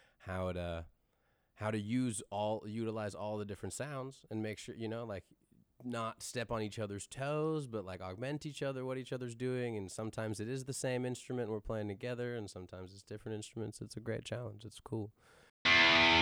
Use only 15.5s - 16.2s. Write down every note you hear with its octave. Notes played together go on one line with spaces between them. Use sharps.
E2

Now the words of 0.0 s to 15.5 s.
how to how to use all utilize all the different sounds and make sure you know like not step on each other's toes, but like augment each other, what each other's doing. And sometimes it is the same instrument we're playing together, and sometimes it's different instruments. It's a great challenge. It's cool.